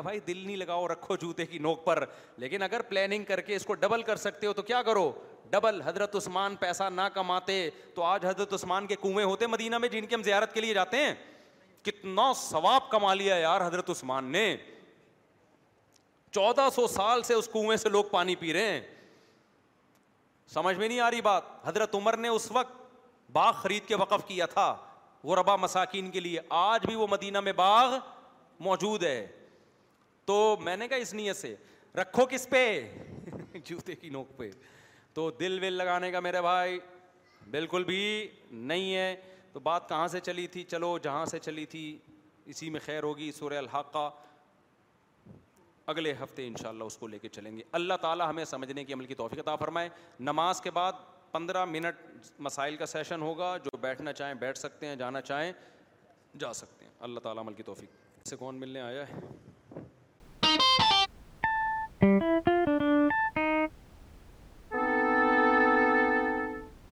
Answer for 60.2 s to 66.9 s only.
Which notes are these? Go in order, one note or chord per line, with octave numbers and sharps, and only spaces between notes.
D#4
C5
G2 A5
G4
A5
G3
E4
F4
D4
D4
A5
D#4
B3 C4 D#4 A4